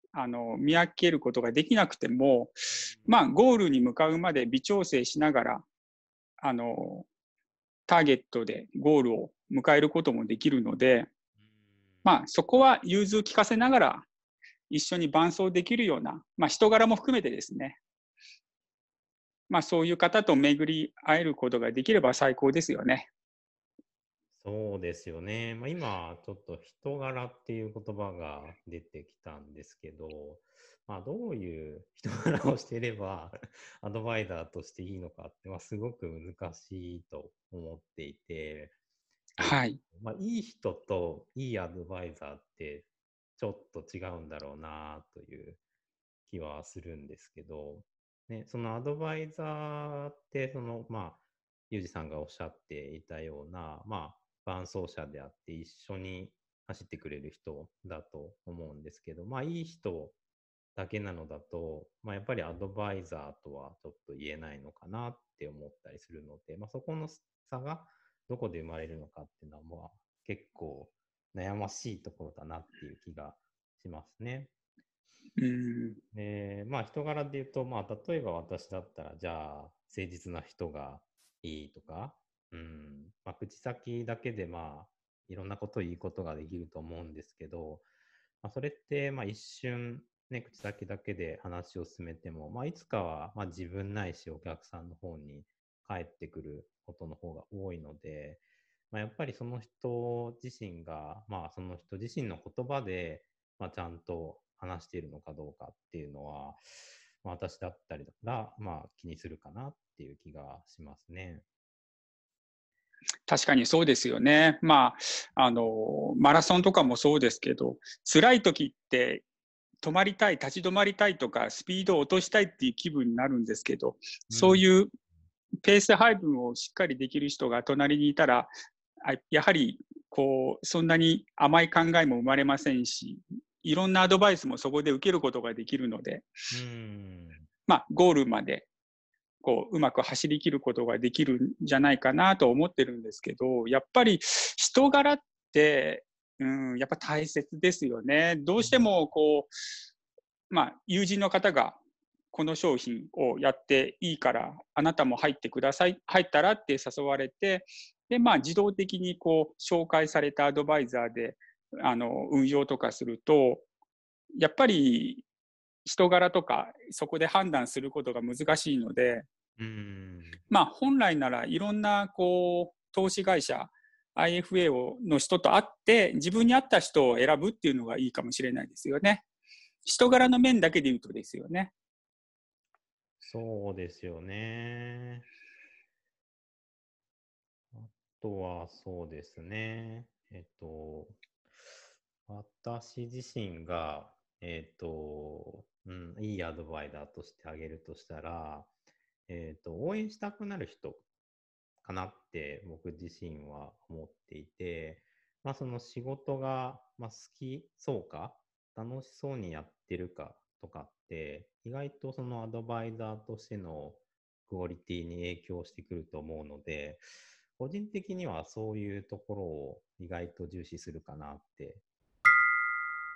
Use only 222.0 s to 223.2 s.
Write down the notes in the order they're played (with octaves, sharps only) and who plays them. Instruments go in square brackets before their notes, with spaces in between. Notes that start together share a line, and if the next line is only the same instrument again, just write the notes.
[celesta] D#6 F6 B6 C7